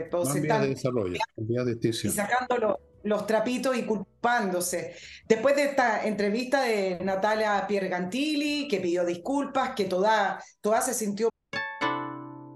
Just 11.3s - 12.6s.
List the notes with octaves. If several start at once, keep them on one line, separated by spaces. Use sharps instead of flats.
C#5 A5
C3 D4 E4 A4 C5 F#5